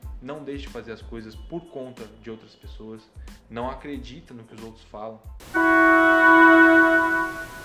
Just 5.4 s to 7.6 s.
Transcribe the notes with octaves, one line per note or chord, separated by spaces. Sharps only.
E4 F#4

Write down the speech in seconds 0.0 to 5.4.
Não deixe de fazer as coisas por conta de outras pessoas. Não acredita no que os outros falam,